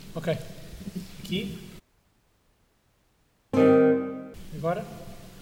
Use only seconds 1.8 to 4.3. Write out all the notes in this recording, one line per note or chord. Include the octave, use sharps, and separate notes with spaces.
D#3 G3 C4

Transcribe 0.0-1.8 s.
Ok. Aqui,